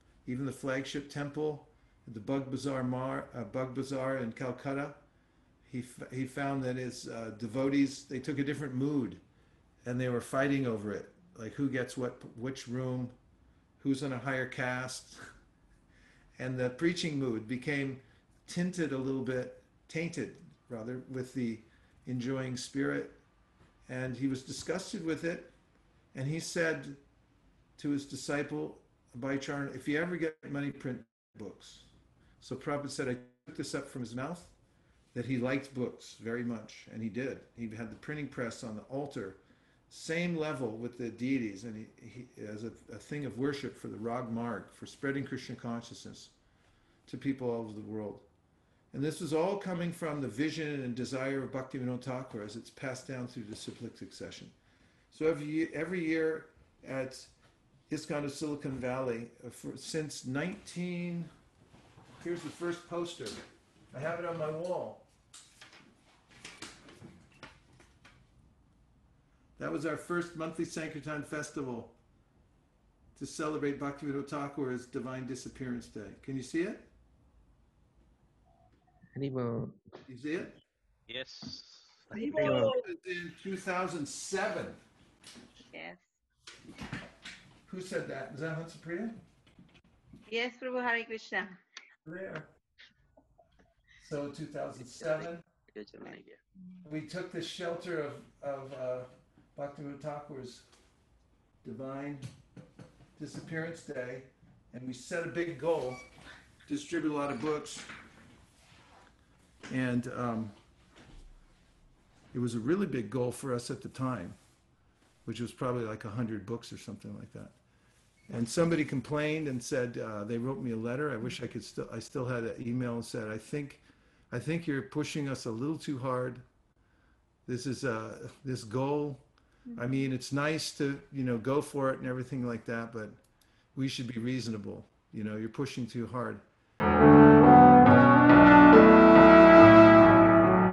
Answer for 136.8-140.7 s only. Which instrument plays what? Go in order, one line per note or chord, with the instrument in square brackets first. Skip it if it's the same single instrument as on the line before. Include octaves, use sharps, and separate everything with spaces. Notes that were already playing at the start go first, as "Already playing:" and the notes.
Already playing: [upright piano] E1 D2
[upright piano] D3 [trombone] A3
[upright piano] F#3 [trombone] B3
[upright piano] B2 [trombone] C#4
[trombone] D4
[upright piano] B1
[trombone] D4
[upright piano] A3 [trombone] E4
[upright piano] B1
A2
A1
F#3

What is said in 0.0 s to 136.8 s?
Even the flagship temple the Baghbazar, Mar, uh, Baghbazar in Calcutta, he, he found that his uh, devotees, they took a different mood and they were fighting over it. like who gets what, which room, who's in a higher caste, and the preaching mood became tinted a little bit, tainted rather, with the enjoying spirit, and he was disgusted with it, and he said to his disciple Baicharan, if you ever get money, print books. So Prabhupada said, I took this up from his mouth, that he liked books very much, and he did. He had the printing press on the altar, same level with the deities, and he, he as a, a thing of worship for the Rag Marg, for spreading Krishna consciousness to people all over the world. And this was all coming from the vision and desire of Bhaktivinoda Thakur as it's passed down through the disciplic succession. So every year, every year at ISKCON of Silicon Valley, uh, for, since 19, here's the first poster. I have it on my wall. That was our first monthly Sankirtan festival to celebrate Bhaktivinoda Thakur's Divine Disappearance Day. Can you see it? Haribol. You see it? Yes. It was in 2007. Yes. Who said that? Is that Hansapriya? Yes, Prabhu Hare Krishna. There. So 2007, we took the shelter of, of uh, Bhaktivinoda Thakur's divine disappearance day, and we set a big goal, distribute a lot of books, and um, it was a really big goal for us at the time, which was probably like 100 books or something like that. And somebody complained and said uh, they wrote me a letter. I wish I could still. I still had an email and said, "I think, I think you're pushing us a little too hard. This is uh, this goal. I mean, it's nice to you know go for it and everything like that, but we should be reasonable. You know, you're pushing too hard."